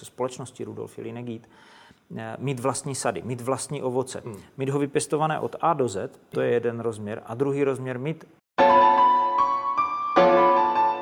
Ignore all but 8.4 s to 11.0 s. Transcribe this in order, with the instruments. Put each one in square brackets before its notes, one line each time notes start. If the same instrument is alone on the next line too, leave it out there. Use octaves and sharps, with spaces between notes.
[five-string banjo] B3 F4 A4 C#5 [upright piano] A5
[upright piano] B5
A5
B5
C#6
D6
[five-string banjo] F3 B3 F4 A4 C#5 [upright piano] D6
[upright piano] B5
A5
A5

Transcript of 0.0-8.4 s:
společností Rudolf Jelínek jít, mít vlastní sady, mít vlastní ovoce, hmm. mít ho vypěstované od A do Z, to je jeden rozměr, a druhý rozměr mít